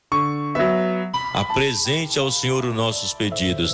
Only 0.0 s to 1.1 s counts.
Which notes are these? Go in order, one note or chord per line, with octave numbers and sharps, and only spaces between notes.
D3 C#6
F#3 B3 E5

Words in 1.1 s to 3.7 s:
Apresente ao Senhor os nossos pedidos.